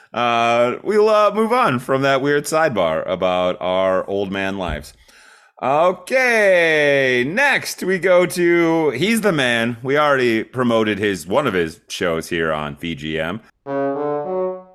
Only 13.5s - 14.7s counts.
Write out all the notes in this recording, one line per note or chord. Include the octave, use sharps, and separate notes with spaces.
C#3
D3
F#3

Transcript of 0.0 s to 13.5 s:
uh, we'll uh, move on from that weird sidebar about our old man lives. Okay, next we go to he's the man. We already promoted his one of his shows here on VGM,